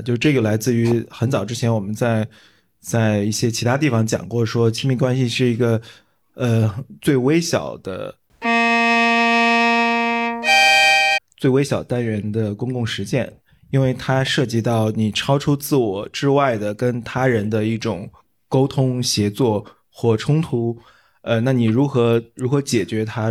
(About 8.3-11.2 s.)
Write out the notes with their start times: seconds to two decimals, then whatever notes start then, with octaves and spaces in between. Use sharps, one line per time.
8.44 A#3
10.44 D#5 G5